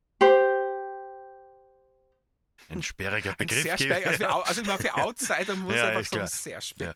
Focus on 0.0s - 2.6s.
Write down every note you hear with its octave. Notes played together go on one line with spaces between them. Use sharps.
G4 C5